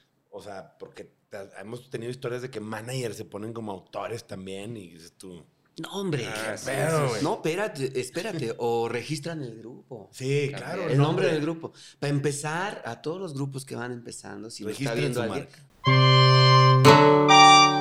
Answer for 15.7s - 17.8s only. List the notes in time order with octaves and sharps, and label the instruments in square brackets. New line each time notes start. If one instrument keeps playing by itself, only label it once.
[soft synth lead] C3 [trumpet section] C5 D5 C6
[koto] D3 F#3 E5
[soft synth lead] G5 [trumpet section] A#5 D6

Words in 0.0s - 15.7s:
O sea, porque hemos tenido historias de que managers se ponen como autores también y dices tú... No, hombre. Ah, güey? no, espérate, espérate. o registran el grupo. Sí, claro. el nombre del grupo. Para empezar, a todos los grupos que van empezando, si lo está Registren viendo su alguien, marca.